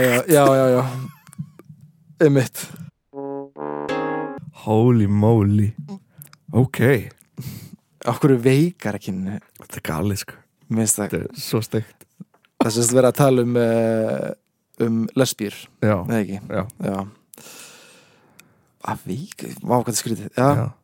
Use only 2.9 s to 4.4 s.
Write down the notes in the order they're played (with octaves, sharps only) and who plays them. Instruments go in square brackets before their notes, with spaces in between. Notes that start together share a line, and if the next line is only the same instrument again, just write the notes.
[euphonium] C#3
D2
[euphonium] D#3 [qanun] C4 C#4 G#4